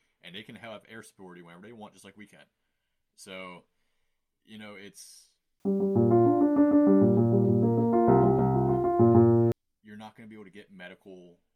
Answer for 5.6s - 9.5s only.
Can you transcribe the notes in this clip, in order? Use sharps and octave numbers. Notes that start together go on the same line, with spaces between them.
G3
G3
A#2
F4
D4
D4
D4
D4
G3
A#2
A#2
G3
A#2
A#3
A#3
F4
C2
C2
C2
F4
F4
F4
A#2
A#2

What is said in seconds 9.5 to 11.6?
you're not going to be able to get medical.